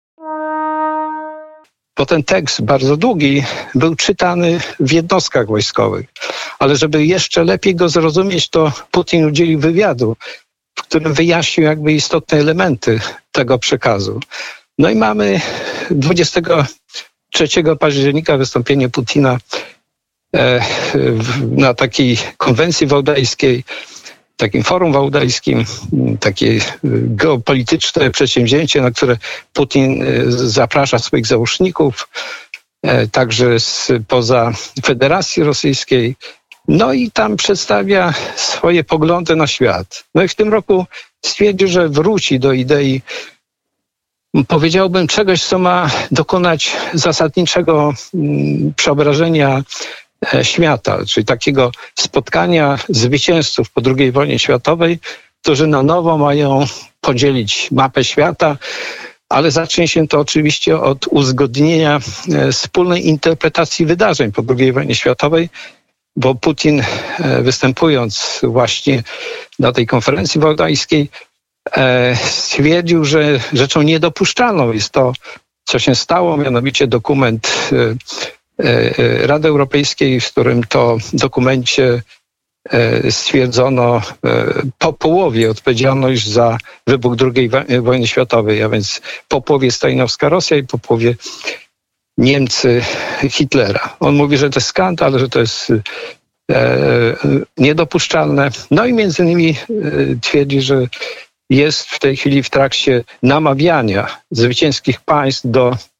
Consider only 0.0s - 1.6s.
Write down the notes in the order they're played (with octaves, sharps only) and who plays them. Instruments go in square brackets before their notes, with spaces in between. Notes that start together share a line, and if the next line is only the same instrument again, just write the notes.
[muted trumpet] D#4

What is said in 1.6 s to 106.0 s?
bo ten tekst bardzo długi był czytany w jednostkach wojskowych. Ale żeby jeszcze lepiej go zrozumieć, to Putin udzielił wywiadu, w którym wyjaśnił jakby istotne elementy tego przekazu. No i mamy 23 października wystąpienie Putina e, na takiej konwencji wałdajskiej, takim forum wałdajskim, takie y, geopolityczne przedsięwzięcie, na które Putin y, zaprasza swoich załóżników, e, także spoza Federacji Rosyjskiej. No i tam przedstawia swoje poglądy na świat. No i w tym roku stwierdził, że wróci do idei, powiedziałbym, czegoś, co ma dokonać zasadniczego mm, przeobrażenia świata, czyli takiego spotkania zwycięzców po II wojnie światowej, którzy na nowo mają podzielić mapę świata, ale zacznie się to oczywiście od uzgodnienia e, wspólnej interpretacji wydarzeń po II wojnie światowej, bo Putin e, występując właśnie na tej konferencji wałdajskiej stwierdził, że rzeczą niedopuszczalną jest to, co się stało, mianowicie dokument E, e, Rady Europejskiej, w którym to dokumencie e, stwierdzono po połowie odpowiedzialność za wybuch II wojny światowej, a więc po połowie Stalinowska Rosja i po połowie Niemcy Hitlera. On mówi, że to jest skandal, że to jest niedopuszczalne. No i między innymi twierdzi, że jest w tej chwili w trakcie namawiania zwycięskich państw do